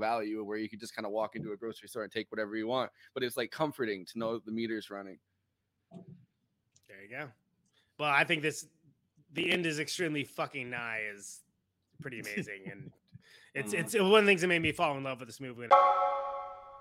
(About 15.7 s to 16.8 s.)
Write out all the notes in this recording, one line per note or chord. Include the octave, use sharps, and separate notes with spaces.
C#5 F#5 G#5 C#6 E6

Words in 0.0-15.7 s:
value where you could just kind of walk into a grocery store and take whatever you want but it's like comforting to know the meter's running There you go. Well, I think this the end is extremely fucking nigh is pretty amazing, and it's Mhm. it's one of the things that made me fall in love with this movie when